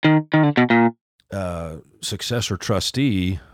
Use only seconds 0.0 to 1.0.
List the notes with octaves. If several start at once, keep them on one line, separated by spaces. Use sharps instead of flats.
D#3
D#3
D3
B2
A#2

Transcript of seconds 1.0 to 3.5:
uh, successor trustee